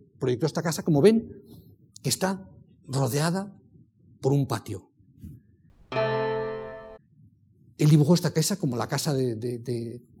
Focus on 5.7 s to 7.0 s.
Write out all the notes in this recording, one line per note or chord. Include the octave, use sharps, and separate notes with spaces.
C3 A3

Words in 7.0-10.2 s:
Él dibujó esta casa como la casa de,